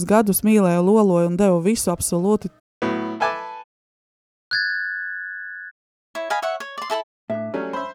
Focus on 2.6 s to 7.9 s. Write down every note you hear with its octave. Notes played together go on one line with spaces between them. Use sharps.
A2 F#3 B3
A4 B4 E5 G#5 A5 D6
F#6 G#6 A6
E4 C#5
D#5 F5 G#5 B5
C#5 E5 F#5 C#6
C#5
D5 C6
E4 A4 A5 B5
A2 D4 D#4 E5
F#3 G3 A3 C#4
C5 E5 B5